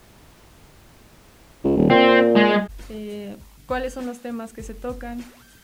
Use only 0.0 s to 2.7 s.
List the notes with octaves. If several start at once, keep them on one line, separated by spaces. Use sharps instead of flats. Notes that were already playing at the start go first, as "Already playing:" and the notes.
C#2
D#1
A#2 C4
G#3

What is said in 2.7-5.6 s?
Eh, ¿Cuáles son los temas que se tocan?